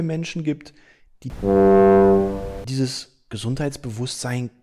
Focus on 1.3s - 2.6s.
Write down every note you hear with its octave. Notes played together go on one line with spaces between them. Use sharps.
G2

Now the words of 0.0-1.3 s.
Menschen gibt, die